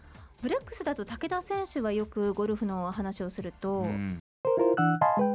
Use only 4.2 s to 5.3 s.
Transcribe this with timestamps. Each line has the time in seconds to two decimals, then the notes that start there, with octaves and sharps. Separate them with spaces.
4.45 A#4 C5
4.57 E4 F4 A#4 C5
4.77 E3 D4 F#5 E6 F#6
5.01 D#5 F5 G#5 A5 B5 C6
5.17 G#3 B4 G5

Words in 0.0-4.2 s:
ブレックスだと武田選手はよくゴルフの話をすると、うん。